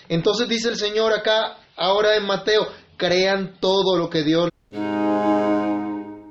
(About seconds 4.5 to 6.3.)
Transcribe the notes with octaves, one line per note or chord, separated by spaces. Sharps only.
G#2 C3 G#3 D#4